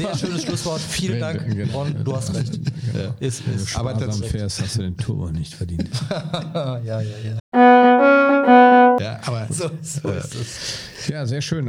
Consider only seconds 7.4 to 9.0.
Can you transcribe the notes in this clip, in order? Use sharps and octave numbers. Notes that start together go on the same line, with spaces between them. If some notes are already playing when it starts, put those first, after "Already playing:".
B3
C#4
B3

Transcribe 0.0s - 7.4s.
Sehr schönes Schlusswort. Vielen Dank. Genau. Und du hast recht. Genau. Ist, ist. Aber das fährst, hast du den Turbo nicht verdient. ja, ja, ja.